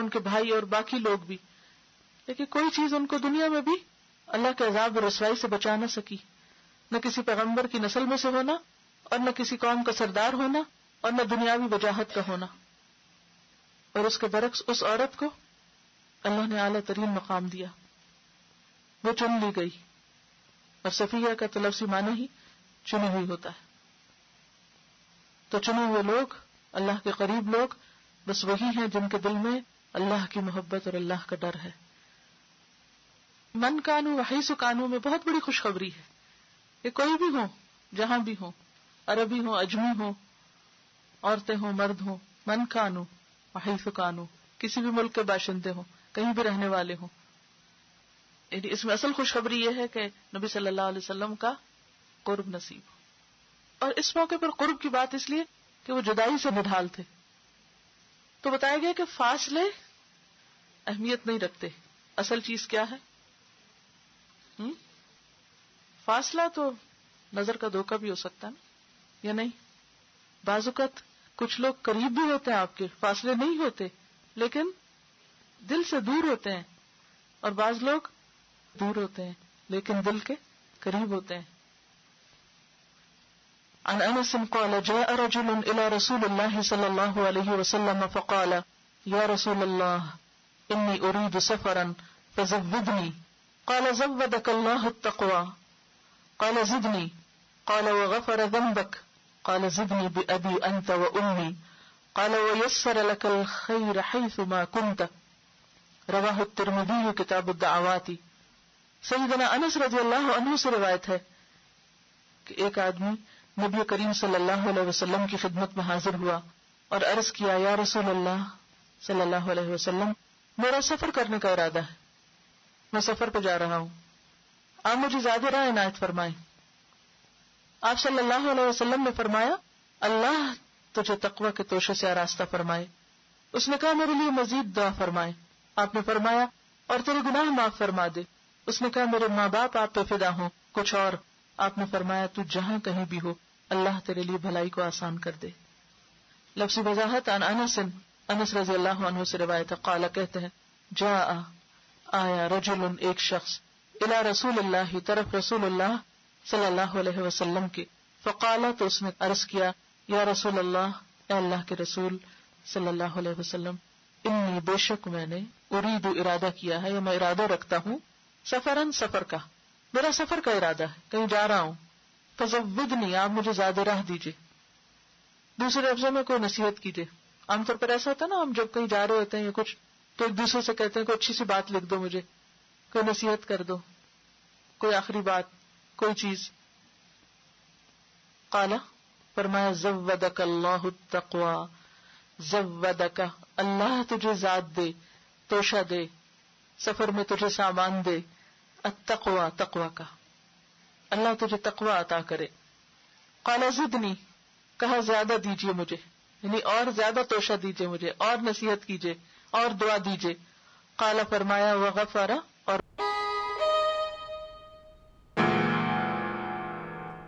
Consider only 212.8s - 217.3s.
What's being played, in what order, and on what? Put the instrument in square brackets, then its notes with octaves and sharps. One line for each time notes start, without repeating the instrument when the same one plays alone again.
[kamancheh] G#4 B5
D#5
[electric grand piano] D2 A#2 E3 G#3 A#3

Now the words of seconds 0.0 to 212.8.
ان کے بھائی اور باقی لوگ بھی۔ لیکن کوئی چیز ان کو دنیا میں بھی اللہ کے عذاب و رسوائی سے بچا نہ سکی۔ نہ کسی پیغمبر کی نسل میں سے ہونا اور نہ کسی قوم کا سردار ہونا اور نہ دنیاوی وجاہت کا ہونا۔ اور اس کے برعکس اس عورت کو اللہ نے اعلیٰ ترین مقام دیا۔ وہ چن لی گئی۔ اور صفیہ کا تو لفظی معنی ہی چنی ہوئی ہوتا ہے۔ تو چنے ہوئے لوگ، اللہ کے قریب لوگ، بس وہی ہیں جن کے دل میں اللہ کی محبت اور اللہ کا ڈر ہے۔ من کانو وحی سکانو میں بہت بڑی خوشخبری ہے۔ کہ کوئی بھی ہو جہاں بھی ہو عربی ہو اجمی ہو عورتیں ہوں، مرد ہوں، من کانو وحی سکانو کسی بھی ملک کے باشندے ہوں، کہیں بھی رہنے والے ہوں۔ یعنی اس میں اصل خوشخبری یہ ہے کہ نبی صلی اللہ علیہ وسلم کا قرب نصیب ہو۔ اور اس موقع پر قرب کی بات اس لیے کہ وہ جدائی سے نڈھال تھے۔ تو بتایا گیا کہ فاصلے اہمیت نہیں رکھتے۔ اصل چیز کیا ہے؟ فاصلہ تو نظر کا دھوکا بھی ہو سکتا ہے نا۔ یا نہیں؟ بازوقت کچھ لوگ قریب بھی ہوتے ہیں آپ کے، فاصلے نہیں ہوتے، لیکن دل سے دور ہوتے ہیں، اور بعض لوگ دور ہوتے ہیں، لیکن دل کے قریب ہوتے ہیں۔ عن انس قال، جاء رجل الى رسول الله صلى الله عليه وسلم فقال يا رسول الله اني اريد سفرا فزودني قال زودك الله التقوى قال زدني قال، وغفر ذنبك قال زدني بأبي أنت وأمي. قال ويسر لك الخير حيث ما كنت. رواه الترمذي كتاب الدعوات. سیدنا انس رضی اللہ عنہ سے روایت ہے کہ ایک آدمی نبی کریم صلی اللہ علیہ وسلم کی خدمت میں حاضر ہوا اور عرض کیا، یا رسول اللہ صلی اللہ علیہ وسلم، میرا سفر کرنے کا ارادہ ہے۔ میں سفر پہ جا رہا ہوں۔ آپ مجھے زیادہ راہ عنایت فرمائے آپ صلی اللہ علیہ وسلم نے فرمایا، اللہ تجھے تقوی کے توشے سے آراستہ فرمائے۔ اس نے کہا، میرے لیے مزید دعا فرمائے۔ آپ نے فرمایا، اور تیرے گناہ معاف فرما دے۔ اس نے کہا، میرے ماں باپ، آپ پہ فدا ہوں۔ کچھ اور۔ آپ نے فرمایا، تو جہاں کہیں بھی ہو، اللہ تیرے لیے بھلائی کو آسان کر دے۔ لفظ وضاحت ان انس انس رضی اللہ عنہ سے روایت قالا کہتے ہیں جا آیا رجل، ایک شخص، الى رسول اللہ، طرف رسول اللہ صلی اللہ علیہ وسلم کے فقالا تو اس نے عرض کیا، یا رسول اللہ، اے اللہ کے رسول صلی اللہ علیہ وسلم، انی بے شک میں نے ارید ارادہ کیا ہے، یا میں ارادہ رکھتا ہوں سفرن سفر کا۔ میرا سفر کا ارادہ ہے، کہیں جا رہا ہوں۔ فضبد نہیں آپ مجھے زیادہ راہ دیجیے دوسرے لفظوں میں کوئی نصیحت کیجیے عام طور پر ایسا ہوتا ہے نا، ہم جب کہیں جا رہے ہوتے ہیں یا کچھ، تو ایک دوسرے سے کہتے ہیں، کوئی اچھی سی بات لکھ دو مجھے، کوئی نصیحت کر دو، کوئی آخری بات۔ کوئی چیز؟ کالا فرمایا، زودک اللہ تقوا زودک اللہ تجھے ذات دے توشا دے، سفر میں تجھے سامان دے اتقوا تقوا کا۔ اللہ تجھے تقوا عطا کرے۔ کالا زدنی، کہا، زیادہ دیجیے مجھے۔ یعنی اور زیادہ توشا دیجیے مجھے، اور نصیحت کیجیے اور دعا دیجیے کالا فرمایا وغفارا اور